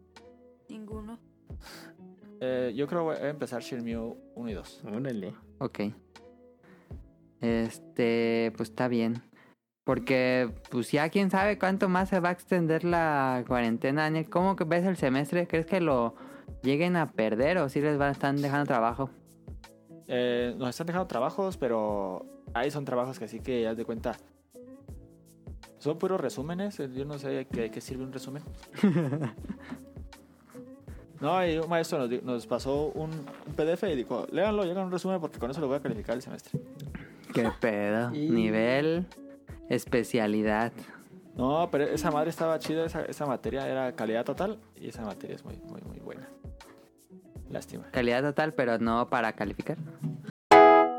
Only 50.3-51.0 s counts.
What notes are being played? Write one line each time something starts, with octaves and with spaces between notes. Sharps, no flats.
B3 E4 G#4